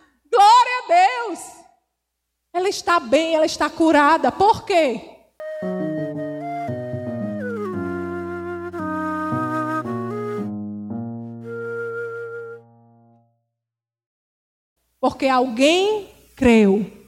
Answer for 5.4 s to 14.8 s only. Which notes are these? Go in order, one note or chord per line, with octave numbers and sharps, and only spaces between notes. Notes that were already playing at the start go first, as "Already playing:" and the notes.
Already playing: D#5
F#3
D#3
D3
D3 D#5
F5
B2 D#5
B2
A#2
G#2
B4
A#4
G#4
F#4
F#2 F4
F4
F#2 D#4
B2
A#2 F#4
G#4
G#2
A#2
A#4